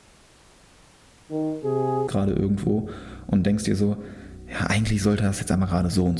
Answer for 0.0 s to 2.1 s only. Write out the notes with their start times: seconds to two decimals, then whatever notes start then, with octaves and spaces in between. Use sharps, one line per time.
1.30 D#3
1.62 C3 G#4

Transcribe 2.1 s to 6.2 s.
gerade irgendwo und denkst dir so, ja, eigentlich sollte das jetzt einmal gerade so und